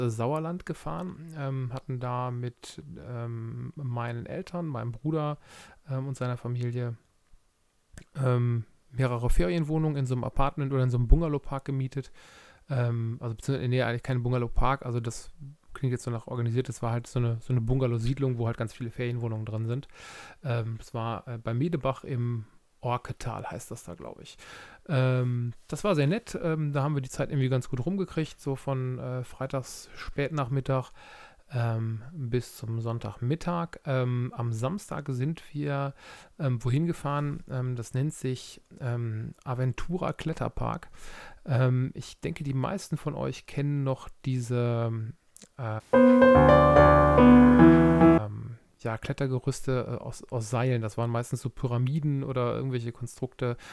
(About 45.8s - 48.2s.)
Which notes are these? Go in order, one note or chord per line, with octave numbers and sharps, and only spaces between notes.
B3 C5
C5
D2
D5
D2 D5
B3
E3
E3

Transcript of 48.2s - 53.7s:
ja, Klettergerüste äh, aus, aus Seilen. Das waren meistens so Pyramiden oder irgendwelche Konstrukte,